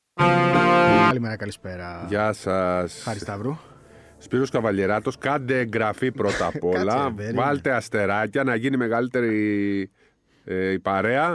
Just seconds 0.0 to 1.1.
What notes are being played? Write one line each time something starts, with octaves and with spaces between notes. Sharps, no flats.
C#3 F3 F#3 B3
F3 A#3 D4 G4 A#4
A2 E3 A3 D4 G4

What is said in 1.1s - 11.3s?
Καλημέρα, καλησπέρα. Γεια σας. Χάρη Σταύρου. Σπύρος Καβαλιεράτος, κάντε εγγραφή πρώτα απ' όλα. Κάτσε, περίμενε. Βάλτε αστεράκια να γίνει μεγαλύτερη ε, η παρέα.